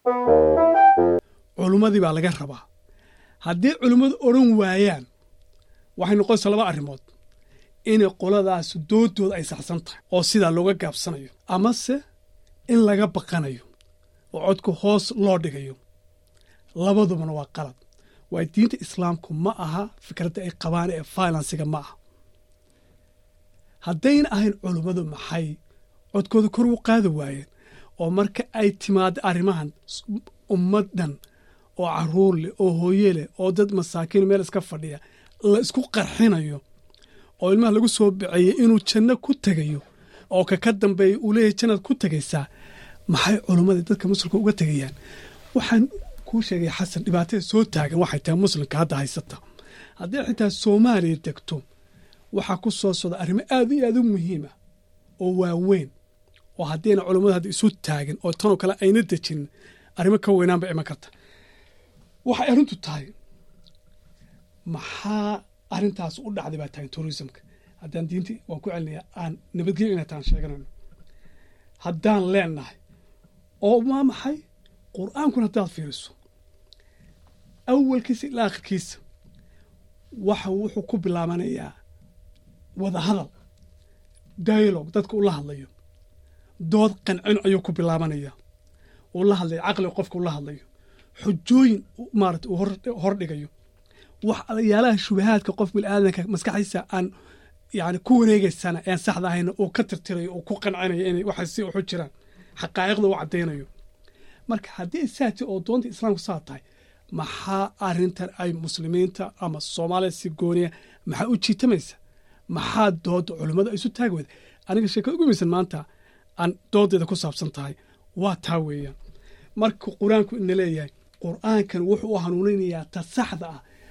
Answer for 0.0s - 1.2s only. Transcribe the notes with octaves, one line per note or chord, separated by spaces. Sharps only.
B3
D#2
E4
G5
F2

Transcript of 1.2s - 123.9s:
culummadii baa laga rabaa. Haddii culimmadu odhan waayaan waxay noqonaysaa laba arrimood. Inay qoladaas doodooda ay saxsan tahay oo sidaa looga gaabsanayo amase in laga baqanayo oo codku hoos loo dhigayo. Labadubana waa qalad. Waay diinta islaamku ma aha fikradda ay qabaan ee violensiga ma aha. Haddayna ahayn culummadu maxay codkooda kor u qaadi waayeen oo marka ay timaado arrimahan ummad dhan oo carruur leh oo hooye oo dad masaakiin meel iska fadhiya la isku qarxinayo oo ilmaha lagu soo biceeyey inuu janno ku tegayo oo ka ka dambeeya uu leeyahay jannaad ku tegaysaa maxay culummada dadka muslimka uga tegayaan? Waxaan kuu sheegay xasan dhibaatada soo taagan waxay tahay muslimka hadda haysata. Haddii xitaa soomaaliya degto waxaa ku soo socda arrimo aad iyo aad u muhiima oo waaweyn oo haddayna culummada hadda isu taagan oo tanoo kale ayna dejinin arrimo ka weynaanba iman karta waxay arrintu tahay maxaa arrintaas u dhacday baa tahay tourismka? Haddaan diintii waan ku celinayaa aan nabadgelyo inay taan sheeganayno haddaan leenahay oo maa maxay? Qur'aankuna haddaad fiiriso. Awalkiisa ilaa akhirkiisa waxa wuxuu ku bilaabanayaa wada hadal dialogue dadka ula hadlayo. Dood qancin ayuu ku bilaabanaya uu la hadlayo caqliga qofka ula hadlayo xujooyin maarata uu hordhigayo wax yaalaha shubahaadka qof bilaadanka maskaxdiisa aan yani ku wareegaysana aan saxda ahayna uu ka tirtirayo uu ku qancinayo inay waxay si waxu jiraan xaqaa'iqda u caddaynayo marka haddii saati oo doonta islaamku saa tahay maxaa arrintan ay muslimiinta ama soomaaliya si gooniya maxaa u jiitamaysa? Maxaa dooda culimmada isu taagi weyda aniga sheekada ugu maysan maanta aan doodeeda ku saabsan tahay. Waa taa weeyaan. Marka qur'aanku ina leeyahay qur'aankan wuxuu u hanuuninayaa ta saxda ah.